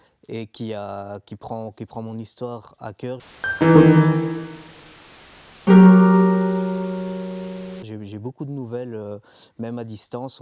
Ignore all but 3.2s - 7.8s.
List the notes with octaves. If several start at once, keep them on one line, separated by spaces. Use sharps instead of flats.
G6
E3 D#4
D#3
F#3 G4 A#4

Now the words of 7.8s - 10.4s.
J'ai beaucoup de nouvelles, euh, même à distance.